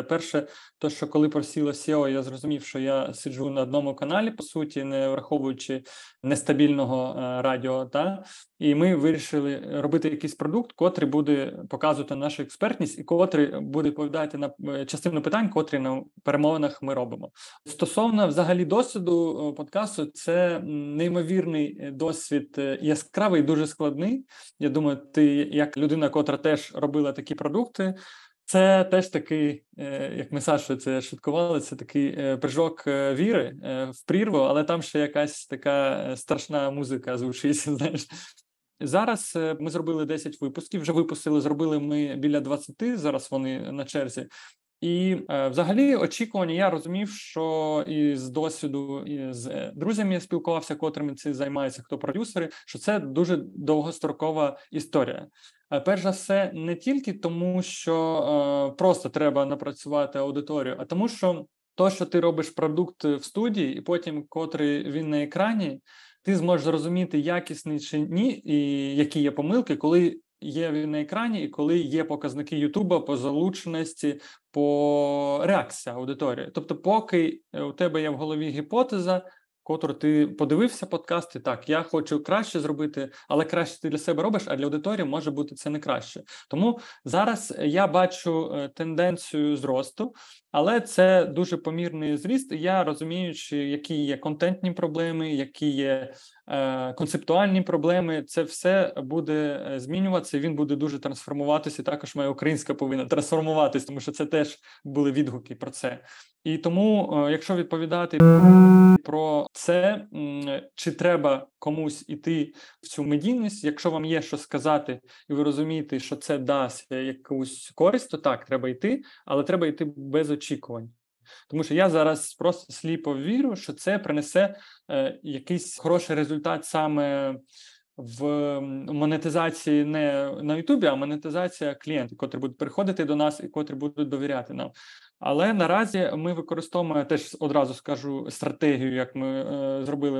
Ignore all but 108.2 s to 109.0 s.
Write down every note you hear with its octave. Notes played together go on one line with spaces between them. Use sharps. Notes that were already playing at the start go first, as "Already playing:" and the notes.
Already playing: E3
F#3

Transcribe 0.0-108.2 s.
Перше, то що коли просіло SEO, я зрозумів, що я сиджу на одному каналі, по суті, не враховуючи нестабільного е, радіо, та і ми вирішили робити якийсь продукт, котрий буде показувати нашу експертність, і котрий буде відповідати на е, частину питань, котрі на перемовинах ми робимо. Стосовно взагалі досвіду е, подкасту, це неймовірний досвід яскравий, дуже складний. Я думаю, ти як людина, котра теж робила такі продукти. Це теж такий, е, як ми Сашою це шуткували, це такий е, прыжок е, віри в прірву, але там ще якась така страшна музика звучить. Знаєш, Зараз е, ми зробили 10 випусків. Вже випустили, зробили ми біля 20, Зараз вони на черзі. І е, взагалі очікування, я розумів, що із досвіду і з е, друзями я спілкувався, котрими це займаються, хто продюсери, що це дуже довгострокова історія. Перш за все, не тільки тому, що просто треба напрацювати аудиторію, а тому, що то, що ти робиш продукт в студії, і потім, котрий він на екрані, ти зможеш зрозуміти, якісний чи ні, і які є помилки, коли є він на екрані, і коли є показники Ютуба по залученості, по реакції аудиторії. Тобто, поки у тебе є в голові гіпотеза, котру ти подивився подкасти, так я хочу краще зробити, але краще ти для себе робиш, а для аудиторії може бути це не краще. Тому зараз я бачу е, тенденцію зросту, але це дуже помірний зріст. Я розуміючи, які є контентні проблеми, які є е, концептуальні проблеми, це все буде е, змінюватися. Він буде дуже трансформуватися. Також моя українська повинна трансформуватися, тому що це теж були відгуки про це. І тому, е, якщо відповідати